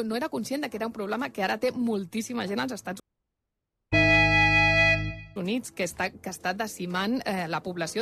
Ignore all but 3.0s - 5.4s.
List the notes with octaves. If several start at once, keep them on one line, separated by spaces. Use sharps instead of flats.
G#1 D#3 E5 G#5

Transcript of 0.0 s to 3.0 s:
No era conscient de que era un problema que ara té moltíssima gent als Estats